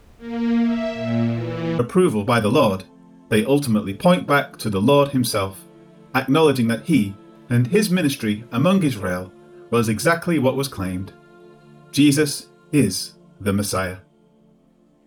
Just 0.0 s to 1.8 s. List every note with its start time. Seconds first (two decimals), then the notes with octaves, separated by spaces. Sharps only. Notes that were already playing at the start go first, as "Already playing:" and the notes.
0.17 A#3
0.61 E5
0.93 A#2
1.34 E3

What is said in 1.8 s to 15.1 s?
approval by the Lord, they ultimately point back to the Lord Himself, acknowledging that He and his ministry among Israel was exactly what was claimed Jesus is the Messiah.